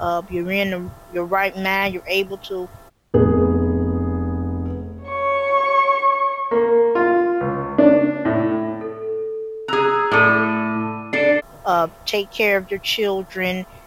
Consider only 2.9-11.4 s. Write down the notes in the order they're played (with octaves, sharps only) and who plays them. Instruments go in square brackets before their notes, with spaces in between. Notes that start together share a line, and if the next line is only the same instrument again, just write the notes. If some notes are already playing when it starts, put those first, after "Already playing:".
[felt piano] F1 B3 G#4
[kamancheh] C#5 C#6
[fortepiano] A#3
F4
C#2
D4
A2
[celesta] A4
[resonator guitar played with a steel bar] G#4 A#5 [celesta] E6 F#6
[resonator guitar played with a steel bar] A2 A4 [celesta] D5 D6 D#7
[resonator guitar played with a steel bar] D4 A4 [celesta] C7 E7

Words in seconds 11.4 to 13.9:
uh, take care of your children.